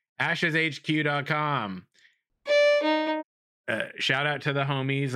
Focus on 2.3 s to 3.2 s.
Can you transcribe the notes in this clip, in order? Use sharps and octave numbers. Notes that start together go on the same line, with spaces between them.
D5
D#4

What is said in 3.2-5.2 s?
uh, shout out to the homies.